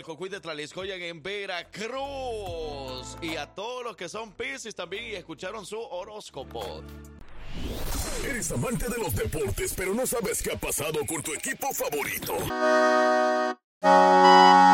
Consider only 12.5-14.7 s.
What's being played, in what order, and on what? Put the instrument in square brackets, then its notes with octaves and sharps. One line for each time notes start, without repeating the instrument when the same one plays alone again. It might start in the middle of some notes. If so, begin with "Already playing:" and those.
Already playing: [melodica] B3 D#4 F#4
D#5
F#3 C#4 F#4 D#5
B5